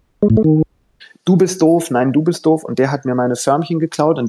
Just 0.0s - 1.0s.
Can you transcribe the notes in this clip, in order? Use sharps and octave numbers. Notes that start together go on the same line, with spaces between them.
G#3
A2
A3
D#3